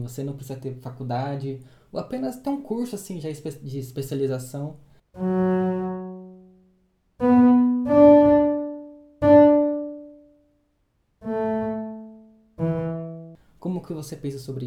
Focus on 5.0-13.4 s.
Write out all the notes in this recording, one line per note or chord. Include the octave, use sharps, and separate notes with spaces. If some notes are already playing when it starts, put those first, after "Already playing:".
F#3
B3
D4
D4
A3
E3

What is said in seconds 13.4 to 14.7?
Como que você pensa sobre